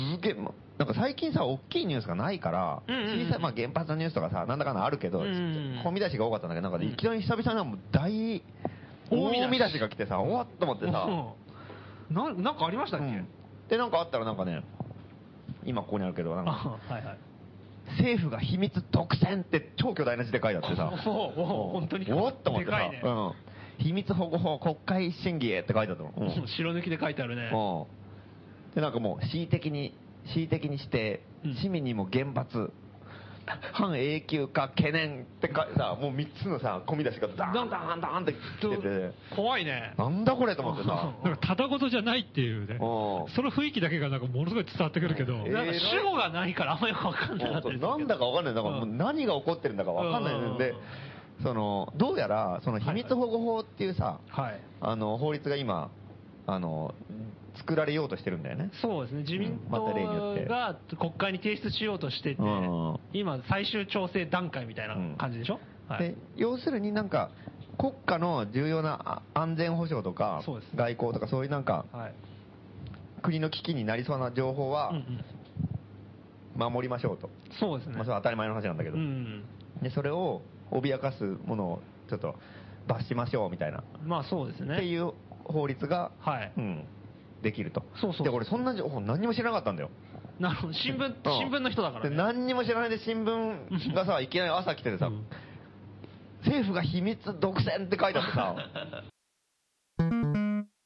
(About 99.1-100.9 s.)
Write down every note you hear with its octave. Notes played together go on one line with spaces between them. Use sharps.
E3
A#3
D3
G#3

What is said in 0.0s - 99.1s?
げえ、まなんか最近さ、大きいニュースがないから、小さい、まあ原発のニュースとかさ、なんだかんだあるけど、込み出しが多かったんだけど、なんかいきなり久々にもう大、大見出しが来てさ、おわっと思ってさ、うんななんかありましたっけ、うんで、なんかあったらなんかね、今ここにあるけど、なんか、あはいはい。政府が秘密独占って超巨大な字で書いてあってさ。おおお本当におっと思ってさ、ねうん。秘密保護法国会審議へって書いてあったの。うん。白抜きで書いてあるね。うん。で、なんかもう、恣意的に、恣意的にしてうん、市民にも厳罰、反永久化懸念ってかさ、もう3つのさ、込み出しがダーンダーンダーンって来 てて、怖いね。なんだこれと思ってさ。なんかただごとじゃないっていうね。うんその雰囲気だけがなんかものすごい伝わってくるけど。えなんか主語がないからあんまよくわかんなかったりするけどなんだかわかんない。だからもううん何が起こってるんだかわかんないんでうん、その、どうやら、その秘密保護法っていうさ、はい。あの、法律が今、あの、作られようとしてるんだよね。そうですね、自民党が国会に提出しようとしててうん、今、最終調整段階みたいな感じでしょ、はいで、要するになんか、国家の重要なあ安全保障とか外交とかそういうなんか、はい国の危機になりそうな情報はうんうん守りましょうと。そうですね。まあそれは当たり前の話なんだけどう。んで、それを脅かすものをちょっと罰しましょうみたいな。まあそうですね。っていう法律が、はいうん、できると。そうそうで、俺そんな情報何にも知らなかったんだよ。なるほど、新聞、うん新聞の人だからでね。何にも知らないで新聞がさ、いきなり朝来ててさ、うん政府が秘密独占って書いてあってさ、